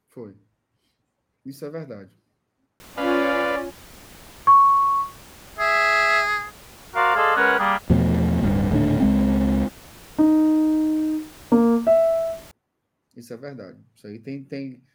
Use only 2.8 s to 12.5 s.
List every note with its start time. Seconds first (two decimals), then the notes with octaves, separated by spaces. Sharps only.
2.98 C#4 F4 B4 D5 F5
4.47 C#6
5.59 G#4 E5
6.95 F#4 A#4 C5 D5 F5
7.16 G#4 A4 C5 D5 D#5 F5
7.36 G#3 C#4 A#4 B4 F#5
7.59 G3 A#3 G#4
7.90 E2 B2 F3 A3
8.43 D1 G2
8.71 D#1 A2 D3 D4
9.00 C#2 G#3 C4
10.18 D#4
11.52 A#3
11.87 E5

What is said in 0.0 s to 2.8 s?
Foi. Isso é verdade.